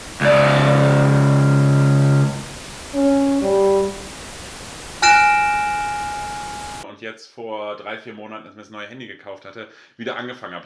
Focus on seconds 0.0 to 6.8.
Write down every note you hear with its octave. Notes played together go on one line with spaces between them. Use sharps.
C#2 D5
C#4
G3
G#5 F6 F#6 A#6 D7 E7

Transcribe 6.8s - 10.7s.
und jetzt vor drei, vier Monaten, als ich mir das neue Handy gekauft hatte, wieder angefangen habe.